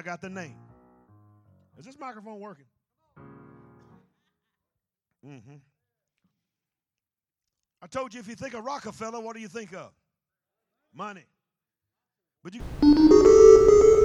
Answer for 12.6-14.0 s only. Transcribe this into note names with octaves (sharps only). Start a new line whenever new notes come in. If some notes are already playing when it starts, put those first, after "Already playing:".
D4
D#4
F#4 G#4
G4 A4
G#4
A4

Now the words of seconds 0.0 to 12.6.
got the name. Is this microphone working? Mm-hmm. I told you if you think of Rockefeller, what do you think of? Money. But you